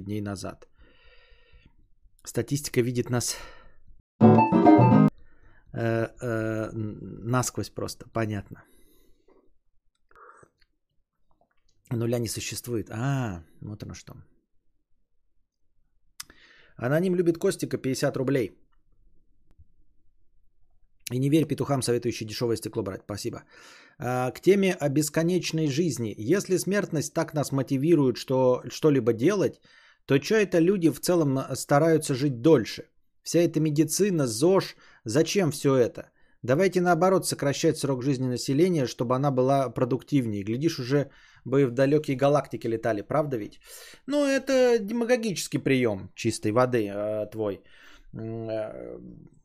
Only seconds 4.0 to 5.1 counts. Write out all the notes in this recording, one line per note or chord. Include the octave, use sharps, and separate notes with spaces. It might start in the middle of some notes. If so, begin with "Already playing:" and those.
A2 D3 D#3 B3 D4 F#4
A5
F#3 E4 F#4 G4
D#4 G4 G#4 D5 F5 G5
B2 F3 G3 A5
D#3 F#3 G#3 C4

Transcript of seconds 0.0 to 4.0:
дней назад. Статистика видит нас